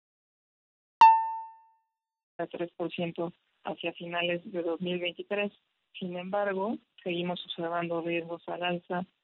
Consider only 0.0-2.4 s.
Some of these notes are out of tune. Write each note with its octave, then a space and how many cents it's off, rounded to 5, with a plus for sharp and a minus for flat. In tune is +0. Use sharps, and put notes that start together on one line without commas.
A5 +30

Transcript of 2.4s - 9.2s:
de 3% hacia finales de 2023. Sin embargo, seguimos observando riesgos al alza